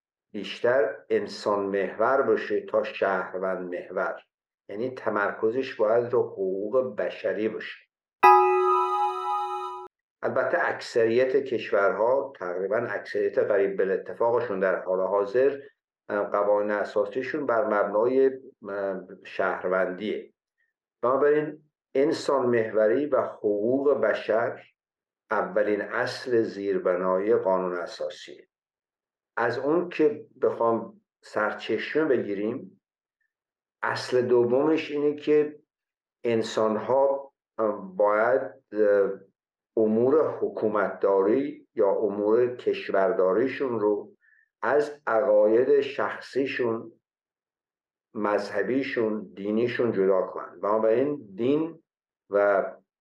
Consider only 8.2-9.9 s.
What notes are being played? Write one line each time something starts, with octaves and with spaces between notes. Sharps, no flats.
F#4 G#5 B5 D#6 E6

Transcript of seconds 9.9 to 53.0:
البته اکثریت کشورها تقریبا اکثریت قریب به اتفاقشون در حال حاضر قوانین اساسیشون بر مبنای شهروندیه. بنابراین انسان محوری و حقوق بشر اولین اصل زیربنای قانون اساسی. از اون که بخوام سرچشمه بگیریم اصل دومش اینه که انسان ها باید امور حکومتداری یا امور کشورداریشون رو از عقاید شخصیشون مذهبیشون دینیشون جدا کنن. این دین و